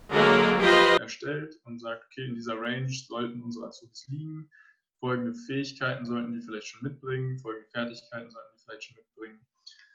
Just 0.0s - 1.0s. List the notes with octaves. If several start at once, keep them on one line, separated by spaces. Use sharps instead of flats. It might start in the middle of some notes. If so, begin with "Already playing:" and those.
D3 F#3 G#3 A#3 A#4
F3 F4 G4 B4 C5 D#5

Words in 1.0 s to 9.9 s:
erstellt und sagt, okay, in dieser Range sollten unsere Azubis liegen, folgende Fähigkeiten sollten die vielleicht schon mitbringen, folgende Fertigkeiten sollten die vielleicht schon mitbringen.